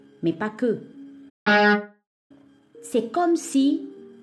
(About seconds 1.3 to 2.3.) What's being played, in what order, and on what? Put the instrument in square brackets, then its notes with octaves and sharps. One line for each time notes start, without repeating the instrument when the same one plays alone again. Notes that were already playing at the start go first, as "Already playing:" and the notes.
[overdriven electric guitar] G#3